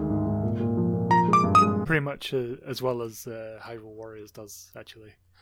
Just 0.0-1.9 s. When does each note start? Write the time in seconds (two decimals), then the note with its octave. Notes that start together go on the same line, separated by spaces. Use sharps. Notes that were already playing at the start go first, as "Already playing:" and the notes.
Already playing: D2 D#3 G#3
0.10 G#2
0.27 G#2
0.43 A#2
0.60 A#2
0.77 F3
0.93 A#2
1.10 F3 A#5
1.28 G#3
1.33 D6
1.44 G2
1.55 D#6
1.61 G#3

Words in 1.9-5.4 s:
pretty much uh, as well as uh, Hyrule Warriors does actually.